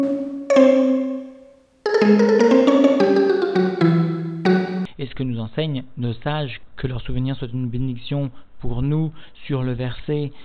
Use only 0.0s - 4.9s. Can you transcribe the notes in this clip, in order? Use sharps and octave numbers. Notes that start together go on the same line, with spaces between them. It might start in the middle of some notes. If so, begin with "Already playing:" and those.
Already playing: C#4 C#5
C#5
C4 C5
G#4
A4
G#3 G#4
A#4
A4
A#3 A#4
C4 C5
C#4 C#5
C#4 C#5
G3 G4
G4
F#4
F4
F#3 F#4
E3 E4
F#3 F#4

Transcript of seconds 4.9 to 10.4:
et ce que nous enseignent nos sages, que leur souvenir soit une bénédiction pour nous sur le verset